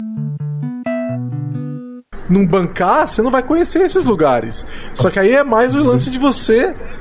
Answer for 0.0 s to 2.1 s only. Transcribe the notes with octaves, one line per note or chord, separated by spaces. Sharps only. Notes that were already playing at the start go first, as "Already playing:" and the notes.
Already playing: A3
D3
D3
B3
B3 E5
B2
D3
B3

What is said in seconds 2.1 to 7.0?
não bancar, você não vai conhecer esses lugares. Só que aí é mais o lance de você